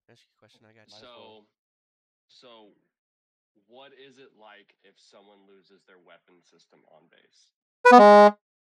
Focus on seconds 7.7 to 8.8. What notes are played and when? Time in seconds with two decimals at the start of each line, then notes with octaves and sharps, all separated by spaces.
7.85 B4
7.92 B3
7.99 G#3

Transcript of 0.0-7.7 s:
Ask your question. I got you. Might as well. So, so what is it like if someone loses their weapon system on base?